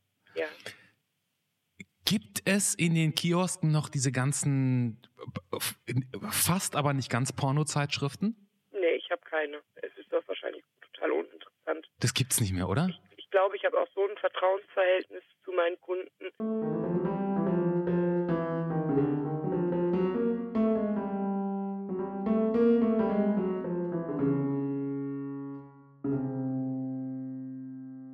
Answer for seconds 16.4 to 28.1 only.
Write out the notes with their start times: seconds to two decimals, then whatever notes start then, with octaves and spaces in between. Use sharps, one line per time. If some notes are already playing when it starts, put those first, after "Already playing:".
Already playing: A3
16.62 D#3
16.73 E3
16.84 F3
16.94 F#3
17.05 G3
17.36 E3
17.47 F3
17.87 F3
18.29 E3
18.70 D#3
18.89 C#3
18.97 D3
19.25 D#3
19.44 F#3
19.52 F3
19.72 F3
19.93 F#3
20.14 A#3
20.55 A3
20.75 G#3
20.96 G3
21.89 F#3
21.99 G3
22.26 A3
22.54 A#3
22.82 A3
22.99 G3
23.10 G#3
23.37 F#3
23.64 F3
23.92 E3
24.09 D3
24.19 C#3
26.04 C#3
26.12 C3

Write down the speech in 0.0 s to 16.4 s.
ja. Gibt es in den Kiosken noch diese ganzen, fast aber nicht ganz Porno-Zeitschriften? Nee, ich habe keine. Es ist doch wahrscheinlich total uninteressant. Das gibt's nicht mehr, oder? Ich glaube, ich habe auch so ein Vertrauensverhältnis zu meinen Kunden,